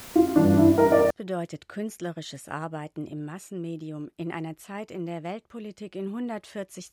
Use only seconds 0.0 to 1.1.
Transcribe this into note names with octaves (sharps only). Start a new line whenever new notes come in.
F4
G2 E3 D4
E4
A#4
D5